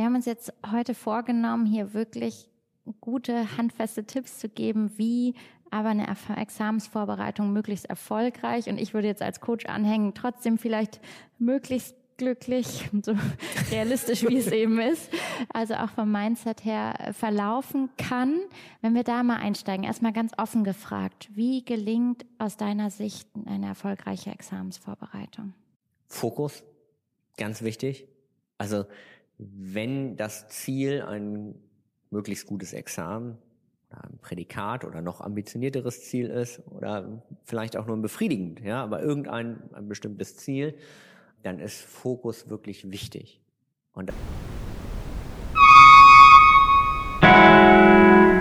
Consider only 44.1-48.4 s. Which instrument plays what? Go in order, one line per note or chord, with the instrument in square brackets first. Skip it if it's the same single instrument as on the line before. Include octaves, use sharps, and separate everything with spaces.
[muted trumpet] C#6 [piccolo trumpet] D#6
[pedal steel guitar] F#3 G#3 E4 F#5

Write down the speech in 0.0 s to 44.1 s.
haben uns jetzt heute vorgenommen, hier wirklich gute, handfeste Tipps zu geben, wie aber eine Examensvorbereitung möglichst erfolgreich und ich würde jetzt als Coach anhängen, trotzdem vielleicht möglichst glücklich, so realistisch wie es eben ist, also auch vom Mindset her verlaufen kann. Wenn wir da mal einsteigen, erstmal ganz offen gefragt, wie gelingt aus deiner Sicht eine erfolgreiche Examensvorbereitung? Fokus, ganz wichtig. Also wenn das Ziel ein möglichst gutes Examen ein Prädikat oder noch ambitionierteres Ziel ist oder vielleicht auch nur ein befriedigend, ja, aber irgendein ein bestimmtes Ziel, dann ist Fokus wirklich wichtig. Und